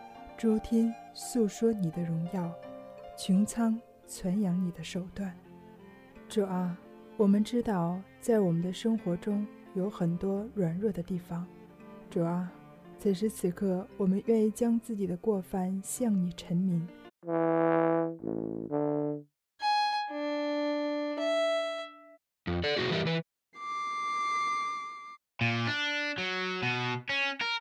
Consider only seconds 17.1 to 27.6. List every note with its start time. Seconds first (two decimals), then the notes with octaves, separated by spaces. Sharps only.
17.25 E3
18.22 A1
18.70 D3
19.61 G#5
20.11 D4
21.19 E5
22.47 F2
22.64 A4 D5
22.77 B2 D#3 A#3 F#4 G#4
22.91 E3 G3 E4 G4 A#4
23.05 E3 B4
23.59 D6 C7
25.41 A#2
25.68 D4
26.18 F#3
26.63 B2
27.09 C#4
27.41 A#4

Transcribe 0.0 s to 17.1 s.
诸天诉说你的荣耀，穹苍传扬你的手段。主啊，我们知道在我们的生活中有很多软弱的地方，主啊。此时此刻，我们愿意将自己的过犯向你陈明，